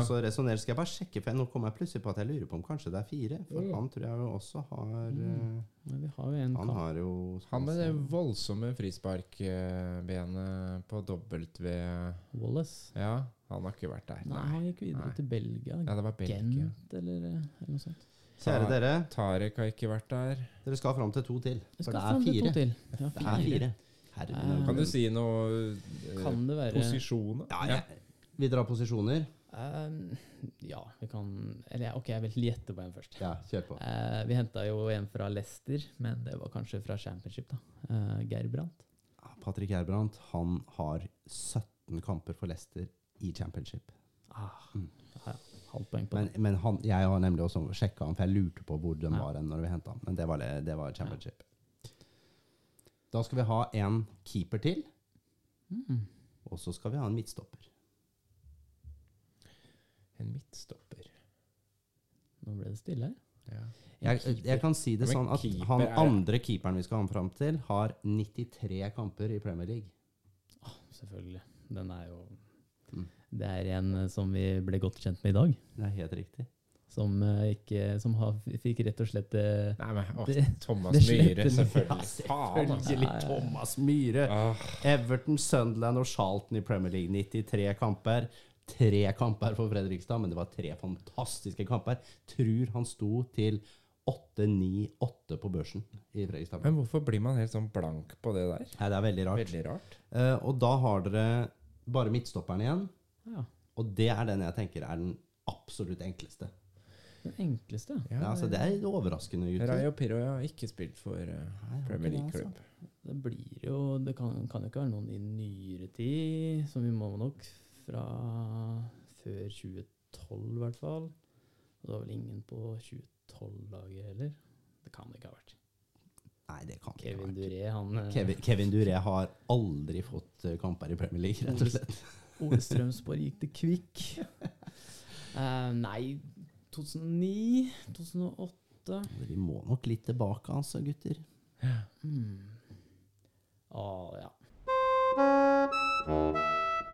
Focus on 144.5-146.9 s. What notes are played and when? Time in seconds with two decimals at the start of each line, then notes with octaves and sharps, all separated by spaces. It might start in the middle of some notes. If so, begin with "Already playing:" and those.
144.68 C5
145.17 C#4
145.72 E6
146.06 D#2
146.35 E5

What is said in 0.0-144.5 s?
og så resonnere. Skal jeg bare sjekke, for nå kommer jeg plutselig på at jeg lurer på om kanskje det er fire. For Mm. han tror jeg jo også har mm. Men vi har jo en Han har jo Han med det voldsomme frisparkbenet på W Wallace. Ja, han har ikke vært der. Nei, han gikk videre Nei. til Belgia. Ja, det var Belgia. Gent, eller, eller noe sånt. Kjære dere, Tarek har ikke vært der. dere skal fram til to til. Vi For det er fire. til. Ja, Det er fire. Herregud. Kan du si noe eh, Kan det være Posisjoner? Ja, ja. vi drar posisjoner. Eh, Ja, vi kan Eller ok, jeg vil gjette på en først. Ja, kjør på. Uh, vi henta jo en fra Leicester, men det var kanskje fra Championship, da. Uh, Gerbrandt. Patrick Gerbrandt, han har 17 kamper for Leicester i championship. Ah, ja, ja. Halvt poeng på Men, men han, jeg har nemlig også sjekka han, for jeg lurte på hvor den Ja. var når vi henta han. Men det var, det var championship. Da skal vi ha en keeper til. Og så skal vi ha en midtstopper. En midtstopper. Nå ble det stille her. Ja. Jeg, jeg kan si det sånn at han andre keeperen vi skal ha fram til, har 93 kamper i Premier League. Selvfølgelig. Den er jo Mm. Det er en eh, som vi ble godt kjent med i dag. Det er helt riktig. Som, eh, ikke, som har, fikk rett og slett eh, Nei, men å, Det- Thomas det Myhre, selvfølgelig. ja, altså. Selvfølgelig Thomas Myhre. Ah, Everton, Sunderland og Charlton i Premier League. 93 kamper. Tre kamper for Fredrikstad, men det var tre fantastiske kamper. Tror han sto til 8-9-8 på børsen i Fredrikstad. men hvorfor blir man helt sånn blank på det der? Nei, det er veldig rart. Veldig rart. Uh, og da har dere bare midtstopperen igjen. Ja, Og det er den jeg tenker er den absolutt enkleste. den enkleste. Ja, Ja, altså Det er overraskende, gutter. Rayo Pirro har ikke spilt for uh, Premier League-klubb. Det blir jo Det kan, kan jo ikke være noen i nyere tid, som vi må nok fra før 2012 i hvert fall. Og det var vel ingen på 2012-laget heller. Det kan det ikke ha vært. Nei, det kan det ikke ha vært. Duré, han eh, Kevin, Kevin Duré har aldri fått eh, kamper i Premier League, rett og slett. Ole Strømsborg gikk til Kvikk. Uh, nei, 2009? 2008? Vi må nok litt tilbake, altså, gutter. Å ja.